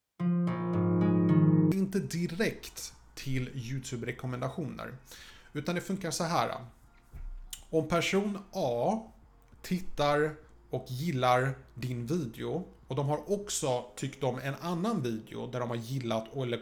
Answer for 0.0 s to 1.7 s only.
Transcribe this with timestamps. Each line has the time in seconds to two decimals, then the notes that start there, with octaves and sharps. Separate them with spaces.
0.19 F3
0.47 A#1
0.73 G#2
1.01 G#3
1.29 D#3